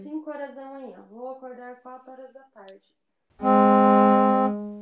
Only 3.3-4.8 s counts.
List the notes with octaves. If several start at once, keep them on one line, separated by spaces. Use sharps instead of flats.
G#3 C4